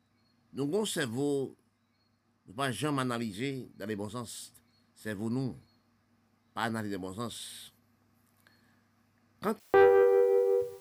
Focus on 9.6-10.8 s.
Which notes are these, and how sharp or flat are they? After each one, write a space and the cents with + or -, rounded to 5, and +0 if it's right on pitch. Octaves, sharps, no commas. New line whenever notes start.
G4 +0 B4 -30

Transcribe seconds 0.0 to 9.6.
nous avons un cerveau, nous ne pas jamais analyser dans les bons sens. Cerveau nous, pas analyser les bons sens. Quand